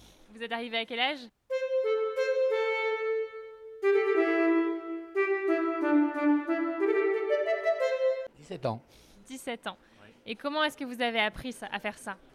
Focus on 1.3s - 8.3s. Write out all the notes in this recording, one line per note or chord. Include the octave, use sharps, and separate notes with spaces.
C5
A4
C5
A4
G4
A4
G4
E4
G4
E4
D4
D4
E4
G4
A4
G4
A4
D5
E5
E5
C5